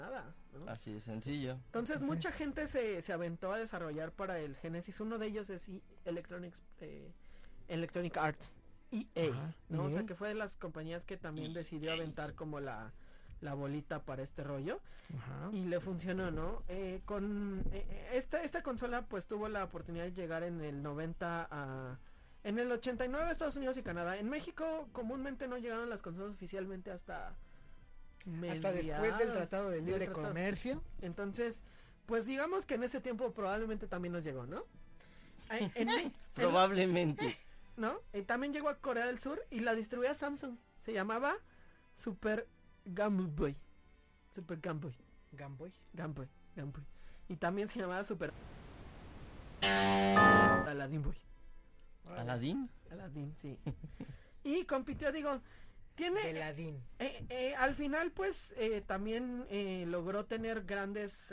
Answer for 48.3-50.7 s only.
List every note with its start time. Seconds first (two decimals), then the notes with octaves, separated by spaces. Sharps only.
49.63 G2
50.16 F#2 A2 C3 G#3 D#6 A6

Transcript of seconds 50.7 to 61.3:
Aladdin Boy. Aladín. Aladdin, sí. y compitió, digo, tiene... Ladín. Eh, eh, al final, pues, eh, también eh, logró tener grandes